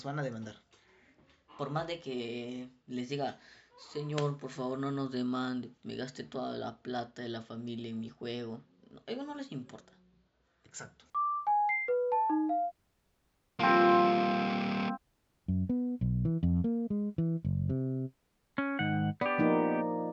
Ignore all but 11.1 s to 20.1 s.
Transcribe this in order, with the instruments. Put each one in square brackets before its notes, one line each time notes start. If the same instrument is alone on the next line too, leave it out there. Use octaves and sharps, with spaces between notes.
[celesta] D6
G#5
C7
B4
A5
D#4
F5
[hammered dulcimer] F3 C4 [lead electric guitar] G3 A#3
[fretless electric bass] F#2
B3
B1
E3
F2
A#3
G#3
E3
F#1
C3
[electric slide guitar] C#4
G#2 D#3 F#5
[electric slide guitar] B3 G4 [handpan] D5
[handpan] F3 A#3 D#4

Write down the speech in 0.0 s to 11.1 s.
van a demandar. por más de que les diga, señor, por favor no nos demande, me gasté toda la plata de la familia en mi juego. No, ellos no les importa. Exacto,